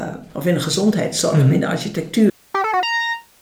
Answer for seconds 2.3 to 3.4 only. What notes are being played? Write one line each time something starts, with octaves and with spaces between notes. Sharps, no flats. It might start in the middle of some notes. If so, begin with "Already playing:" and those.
G4
A4
F#4
A#5